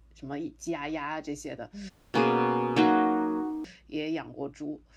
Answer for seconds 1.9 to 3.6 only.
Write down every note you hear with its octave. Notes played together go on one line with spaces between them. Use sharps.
B2 A#3 C#4 G#4
F#3 A#3 D#4 F#4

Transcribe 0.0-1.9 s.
什么鸡鸭鸭这些的，